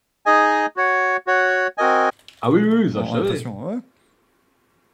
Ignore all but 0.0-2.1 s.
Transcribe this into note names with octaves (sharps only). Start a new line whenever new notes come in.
D#4 G#4 D#5 G#5
F#4 C#5 F#5
F#4 C#5 F#5
C4 F#4 A#4 D#5 G#5